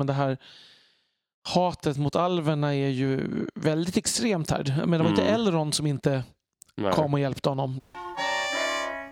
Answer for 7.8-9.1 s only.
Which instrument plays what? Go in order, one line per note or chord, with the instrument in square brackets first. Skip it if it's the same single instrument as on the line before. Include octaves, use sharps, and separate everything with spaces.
[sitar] F4 [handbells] A5
[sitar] F#2 B3 C#5 [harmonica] D5 [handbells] G5 [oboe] A#5
[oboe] C#4 [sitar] D#4 F4 B4 [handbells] E5 B5 A#6